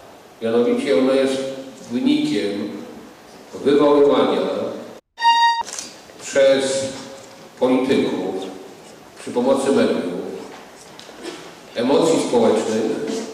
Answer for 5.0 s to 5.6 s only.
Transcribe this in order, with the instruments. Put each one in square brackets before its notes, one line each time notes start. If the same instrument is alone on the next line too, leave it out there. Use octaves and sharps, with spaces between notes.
[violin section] A#5